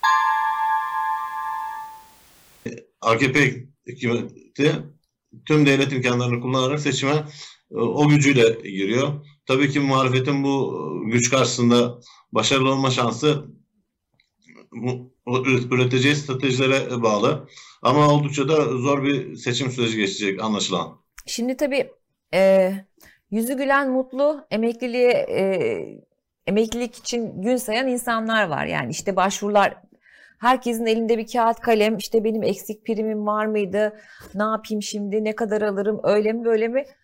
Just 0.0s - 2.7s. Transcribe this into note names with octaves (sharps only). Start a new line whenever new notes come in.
A5 A#5 C6 D6 G#6